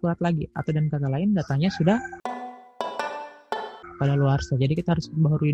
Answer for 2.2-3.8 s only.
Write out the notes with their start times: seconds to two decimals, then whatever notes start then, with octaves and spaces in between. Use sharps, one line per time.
2.25 B3
2.81 E4
2.99 D4
3.52 A4